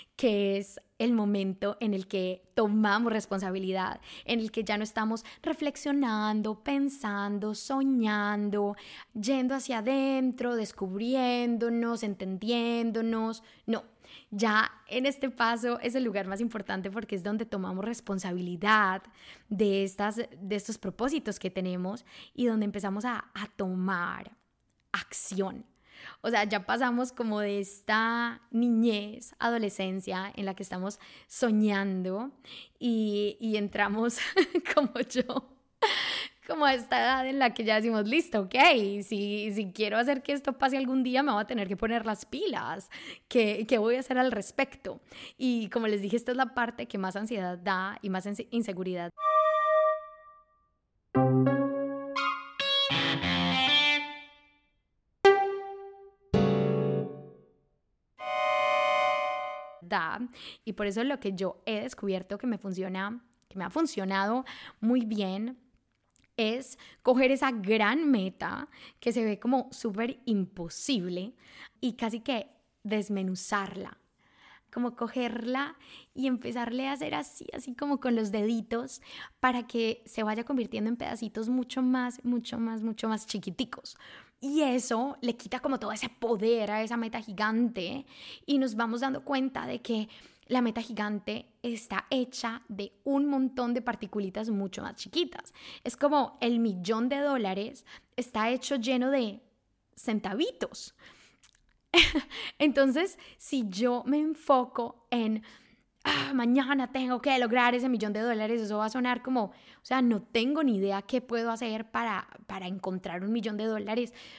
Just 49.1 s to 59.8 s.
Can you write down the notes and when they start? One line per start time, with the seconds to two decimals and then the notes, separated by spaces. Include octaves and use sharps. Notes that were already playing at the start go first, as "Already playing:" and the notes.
49.18 D#5 D6
51.15 C3 C4 G4
51.46 C#4 C#5
52.16 C6 C#6 D#6 F6
52.61 C#5
52.91 C#3 E3
53.23 F2
53.52 C4
53.68 D4
55.25 G4
56.34 C#3 F#3 G3 A3 B3 G#4
58.23 D5 D#5 F#5 C6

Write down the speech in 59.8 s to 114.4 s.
da. Y por eso es lo que yo he descubierto que me funciona, que me ha funcionado muy bien es coger esa gran meta que se ve como súper imposible y casi que desmenuzarla, como cogerla y empezarle a hacer así, así como con los deditos para que se vaya convirtiendo en pedacitos mucho más, mucho más, mucho más chiquiticos. Y eso le quita como todo ese poder a esa meta gigante y nos vamos dando cuenta de que la meta gigante está hecha de un montón de particulitas mucho más chiquitas. Es como el millón de dólares está hecho lleno de centavitos. Entonces, si yo me enfoco en ah, mañana tengo que lograr ese millón de dólares, eso va a sonar como, o sea, no tengo ni idea qué puedo hacer para, para encontrar un millón de dólares,